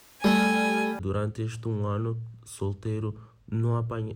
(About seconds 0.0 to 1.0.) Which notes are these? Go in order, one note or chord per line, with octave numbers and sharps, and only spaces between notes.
G3 A3 G#5